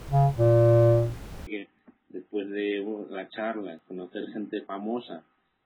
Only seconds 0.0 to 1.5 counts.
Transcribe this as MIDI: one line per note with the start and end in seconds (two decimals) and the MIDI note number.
0.11 0.27 49
0.37 1.13 46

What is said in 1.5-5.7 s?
que después de la charla, conocer gente famosa